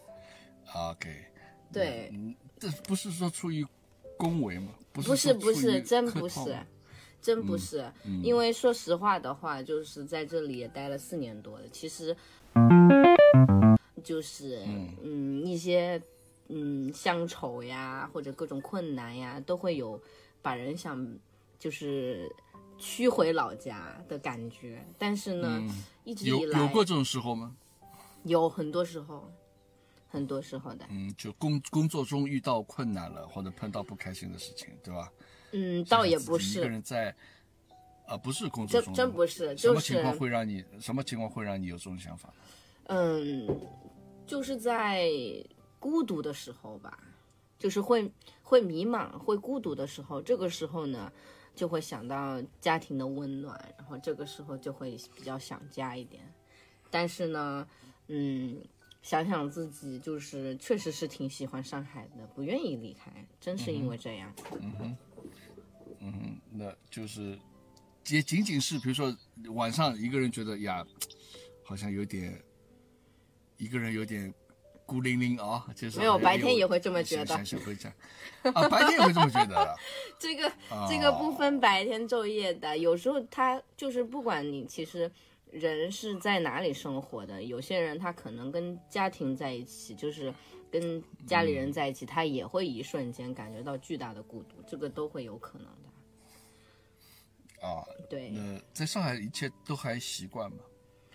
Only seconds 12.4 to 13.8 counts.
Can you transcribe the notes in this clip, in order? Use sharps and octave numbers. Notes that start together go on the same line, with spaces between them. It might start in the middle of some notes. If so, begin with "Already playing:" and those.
A#2
F3
C#4
F4
D5
C3
G2
A2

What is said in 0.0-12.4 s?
，？OK，对，嗯，这不是说出于恭维吗？不是不是真不是真不是。因为说实话的话，就是在这里也待了四年多了，其实